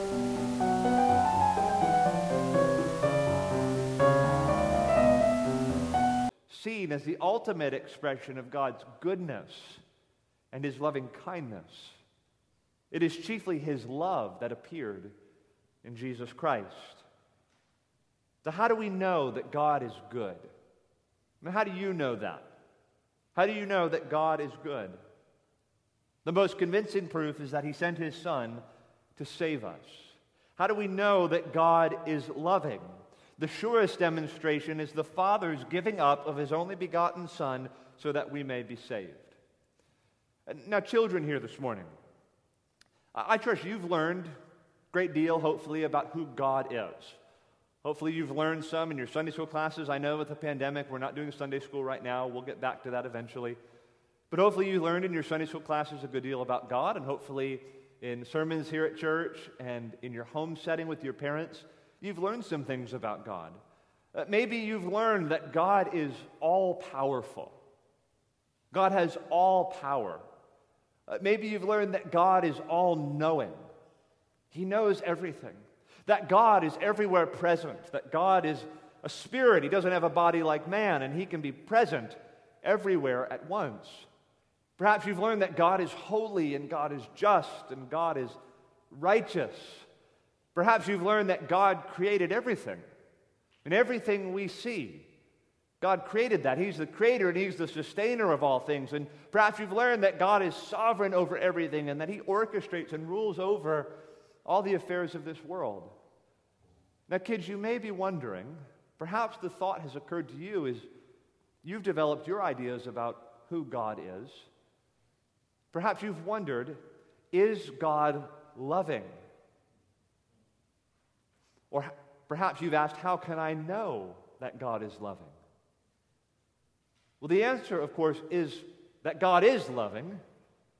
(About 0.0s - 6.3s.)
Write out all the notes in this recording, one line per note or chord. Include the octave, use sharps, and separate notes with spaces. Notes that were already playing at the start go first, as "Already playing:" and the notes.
Already playing: G3
B2
B2
F#3 F#5
B3 F#5
G5
F#2 F#5
A5
F#2
G#5
G#3 G5
G5
E3 F#5
F#5
F3 D5
C3 C5
E3 C#5
E3
C#3 D5
F#2
C3
C3
C#3 C#5
D#2
C#2 D5
C#2
E5
B2 D#5
B2 E5
C3
E2
B2 F#5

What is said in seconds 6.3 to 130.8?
seen as the ultimate expression of God's goodness and his loving kindness. It is chiefly his love that appeared in Jesus Christ. So, how do we know that God is good? I mean, how do you know that? How do you know that God is good? The most convincing proof is that he sent his Son to save us. How do we know that God is loving? The surest demonstration is the Father's giving up of his only begotten Son so that we may be saved. Now, children here this morning, I trust you've learned a great deal, hopefully, about who God is. Hopefully, you've learned some in your Sunday school classes. I know with the pandemic, we're not doing Sunday school right now. We'll get back to that eventually. But hopefully, you learned in your Sunday school classes a good deal about God, and hopefully, in sermons here at church and in your home setting with your parents, you've learned some things about God. Uh, maybe you've learned that God is all powerful, God has all power. Uh, maybe you've learned that God is all knowing, He knows everything. That God is everywhere present, that God is a spirit. He doesn't have a body like man, and he can be present everywhere at once. Perhaps you've learned that God is holy and God is just and God is righteous. Perhaps you've learned that God created everything and everything we see. God created that. He's the creator and He's the sustainer of all things. And perhaps you've learned that God is sovereign over everything and that He orchestrates and rules over all the affairs of this world. Now, kids, you may be wondering, perhaps the thought has occurred to you is you've developed your ideas about who God is. Perhaps you've wondered, is God loving? Or perhaps you've asked, how can I know that God is loving? Well, the answer, of course, is that God is loving.